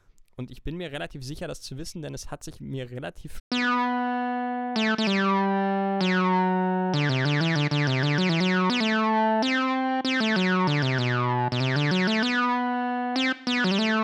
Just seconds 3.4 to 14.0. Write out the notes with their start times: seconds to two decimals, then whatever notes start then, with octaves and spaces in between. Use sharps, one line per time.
3.52 B3
4.76 A3
4.98 A3
5.07 G3
6.01 F#3
6.94 D3
7.09 C3
7.25 D3
7.41 E3
7.56 D3
7.71 D3
7.87 C3
8.03 D3
8.18 F#3
8.29 E3
8.40 F#3
8.70 B3
8.80 A3
9.42 C4
10.05 C4
10.20 A3
10.36 F#3
10.67 D3
10.82 C3
10.98 B2
11.52 B2
11.60 C3
11.76 D3
11.91 F#3
12.07 A3
12.23 B3
13.16 C4
13.47 B3
13.64 F#3
13.71 G3
13.78 A3